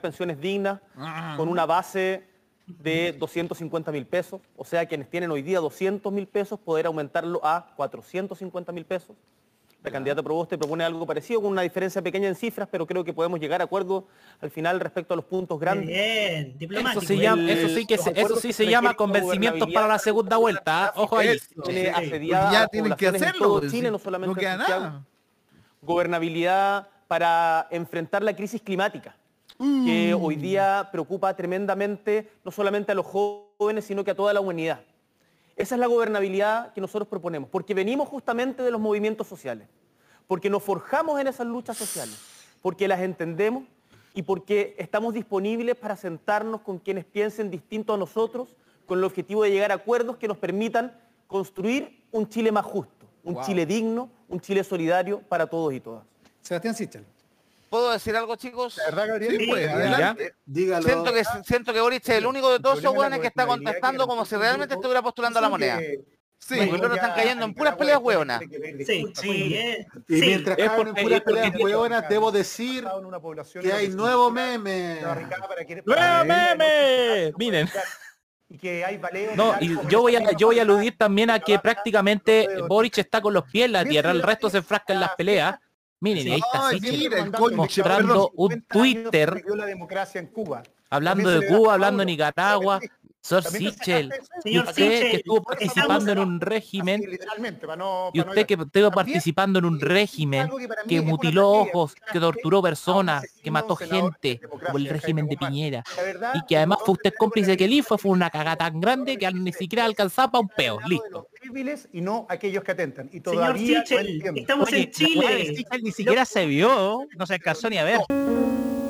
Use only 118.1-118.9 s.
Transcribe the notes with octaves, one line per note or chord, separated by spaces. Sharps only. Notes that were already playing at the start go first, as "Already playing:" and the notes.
Already playing: C#4
A#3
C4
A#3